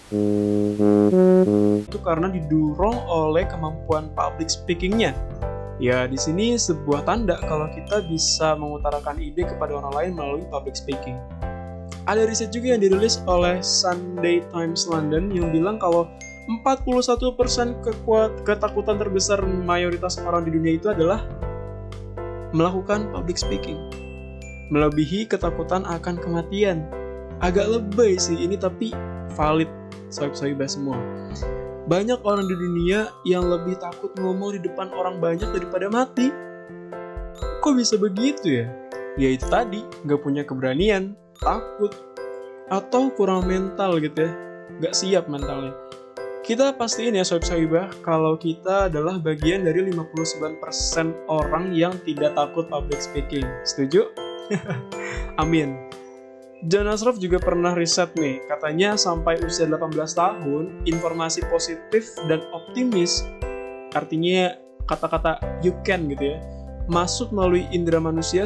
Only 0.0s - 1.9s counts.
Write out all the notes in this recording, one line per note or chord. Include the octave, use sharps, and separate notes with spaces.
G#2
G#2
F#3
G#2